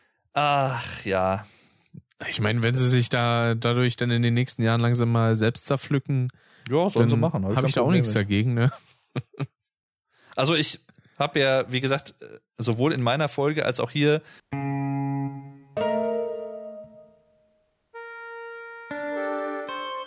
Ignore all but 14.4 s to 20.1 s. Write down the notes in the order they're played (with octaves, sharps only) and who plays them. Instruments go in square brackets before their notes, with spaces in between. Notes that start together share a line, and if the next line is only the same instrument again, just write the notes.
[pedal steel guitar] C#3
[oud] A3 A#4 [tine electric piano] D#5
[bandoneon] A#4
[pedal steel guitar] D4
[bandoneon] G4 A4
[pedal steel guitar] C5 [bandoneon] C#6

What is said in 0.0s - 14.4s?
Ach ja. Ich meine, wenn sie sich da dadurch dann in den nächsten Jahren langsam mal selbst zerpflücken, Ja, dann hab habe ich da auch nichts dagegen, ne? Also ich habe ja, wie gesagt, sowohl in meiner Folge als auch hier